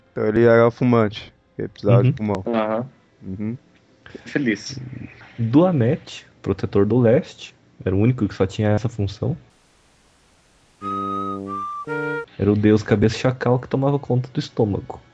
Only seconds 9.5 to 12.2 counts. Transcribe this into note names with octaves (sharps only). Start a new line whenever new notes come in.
G2 D#6
D6
D3 A#4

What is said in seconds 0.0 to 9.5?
Então ele era fumante, ele precisava uhum. de pulmão. Uhum. Uhum. Feliz. Duamet, protetor do leste, era o único que só tinha essa função.